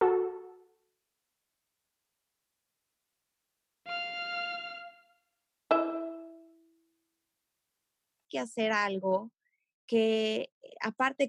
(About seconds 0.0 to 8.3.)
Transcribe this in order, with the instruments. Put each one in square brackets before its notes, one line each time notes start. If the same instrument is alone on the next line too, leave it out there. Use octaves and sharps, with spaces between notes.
[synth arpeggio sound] F#4 A4
[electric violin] F5 F6
[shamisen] E4 E5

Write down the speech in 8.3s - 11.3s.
que hacer algo que aparte